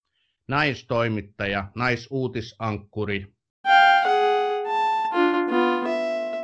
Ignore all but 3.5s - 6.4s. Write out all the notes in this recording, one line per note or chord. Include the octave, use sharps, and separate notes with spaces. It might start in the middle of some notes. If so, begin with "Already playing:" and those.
F5 G5
G#4 F#5
A5
D4 F4
B3 F4
E5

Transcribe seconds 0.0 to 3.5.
naistoimittaja, naisuutisankkuri,